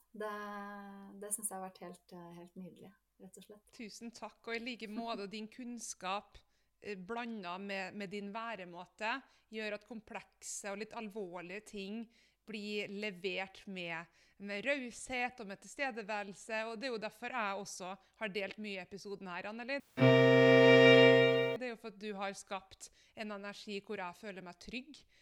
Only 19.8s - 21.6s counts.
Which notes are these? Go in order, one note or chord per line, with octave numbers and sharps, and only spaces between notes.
C3 A#4